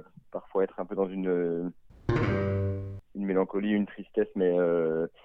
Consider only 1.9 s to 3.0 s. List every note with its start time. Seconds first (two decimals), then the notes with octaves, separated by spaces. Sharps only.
2.09 A#2
2.16 D3
2.23 G2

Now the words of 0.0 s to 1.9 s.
parfois être un peu dans une